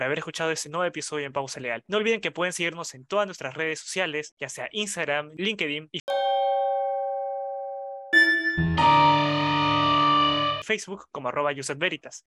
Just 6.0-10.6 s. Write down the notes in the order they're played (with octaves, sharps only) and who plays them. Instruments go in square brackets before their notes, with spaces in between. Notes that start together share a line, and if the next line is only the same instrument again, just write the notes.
[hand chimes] C#5 G5
[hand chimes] E4 [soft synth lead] A6
[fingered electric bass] E2 E3
[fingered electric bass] D3 [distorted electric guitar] D5 D#5 [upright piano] A#5